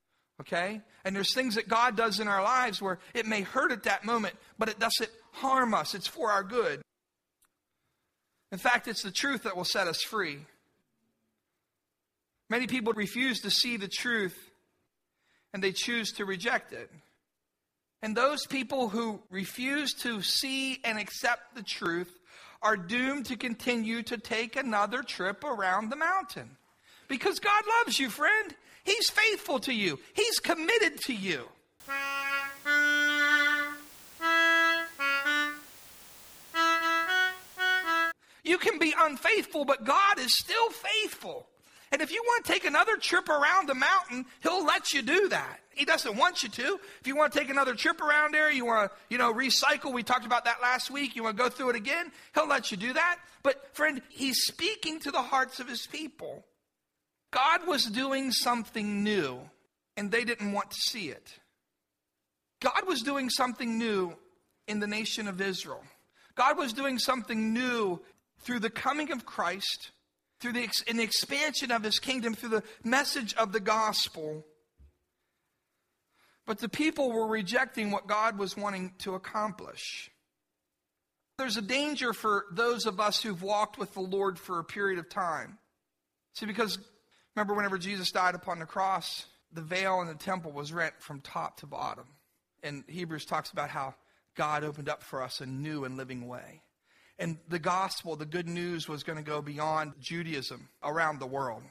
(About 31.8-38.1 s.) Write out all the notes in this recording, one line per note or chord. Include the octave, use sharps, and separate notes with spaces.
C#4
D4
E4
C#4
D4
E4
E4
F#4
F#4
E4